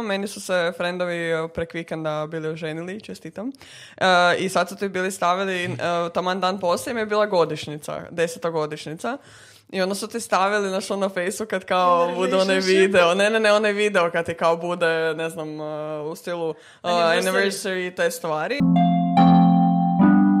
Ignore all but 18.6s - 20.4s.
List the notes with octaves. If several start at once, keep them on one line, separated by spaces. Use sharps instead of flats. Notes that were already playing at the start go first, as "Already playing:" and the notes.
Already playing: F3 A3 C4
F5
F3 A3 C4 G5
G3 B3 D4